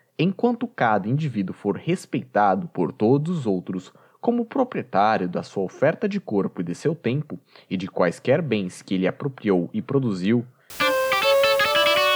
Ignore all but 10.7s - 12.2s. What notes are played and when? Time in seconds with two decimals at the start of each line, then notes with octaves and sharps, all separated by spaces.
10.81 D4 C5
11.13 G4
11.23 A4 C#5
11.44 A4
11.60 G#4
11.65 A4 D5
11.76 E4
11.87 E4
11.97 F#4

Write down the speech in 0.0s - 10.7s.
enquanto cada indivíduo for respeitado por todos os outros como proprietário da sua oferta de corpo e de seu tempo e de quaisquer bens que ele apropriou e produziu,